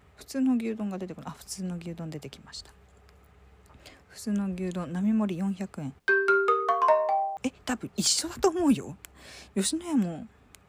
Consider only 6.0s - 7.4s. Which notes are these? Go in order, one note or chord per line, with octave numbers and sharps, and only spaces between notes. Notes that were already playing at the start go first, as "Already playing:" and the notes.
G4 G6
G4 F6
A#4 D#6
F5 C#6
C6
D#5 A#5
G5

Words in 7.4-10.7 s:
え多分一緒だと思うよ。吉野家も